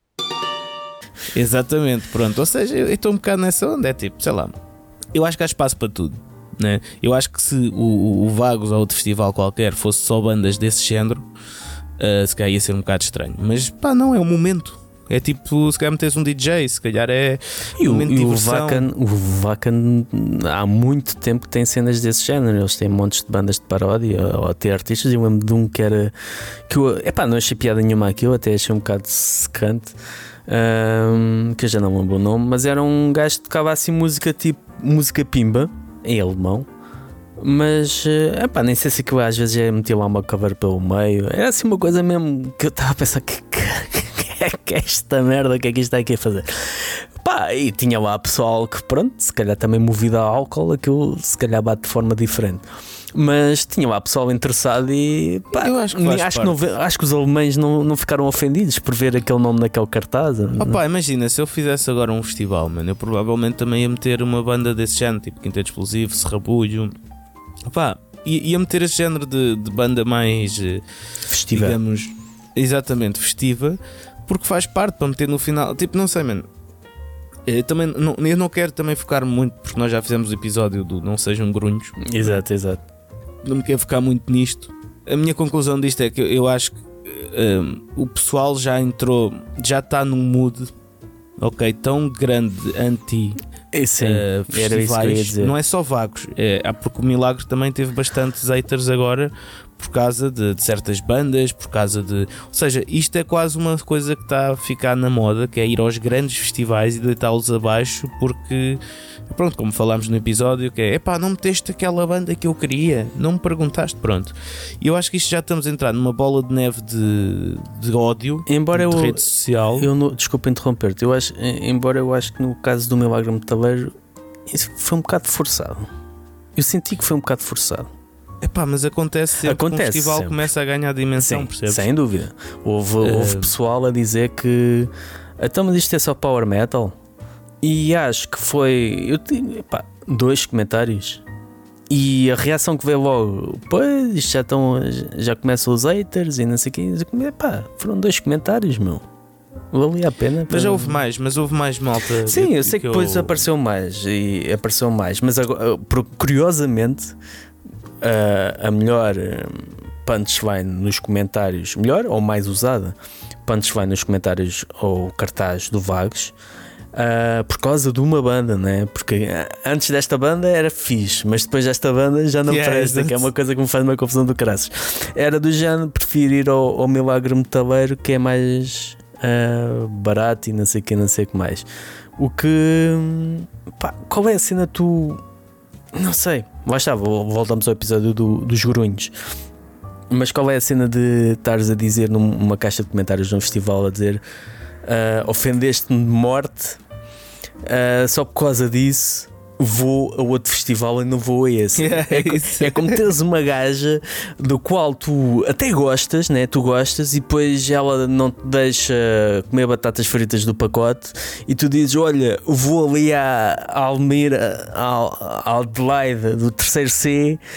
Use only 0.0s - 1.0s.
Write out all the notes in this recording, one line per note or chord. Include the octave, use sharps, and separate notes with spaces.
D6
A#5
D5